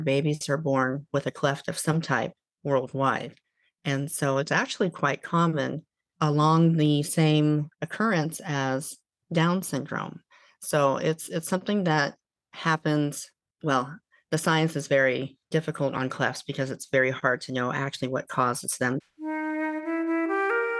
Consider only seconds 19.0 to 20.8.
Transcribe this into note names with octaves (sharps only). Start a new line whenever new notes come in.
D#4
E4
E4
G4
A#4